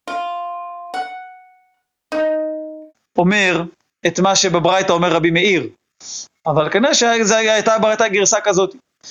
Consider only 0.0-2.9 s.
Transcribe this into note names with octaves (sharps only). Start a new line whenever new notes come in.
F4
F#5
D#4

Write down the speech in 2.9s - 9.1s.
אומר את מה שבברייתא אומר רבי מאיר. אבל כנראה שזו הייתה ברייתא גרסה כזאת.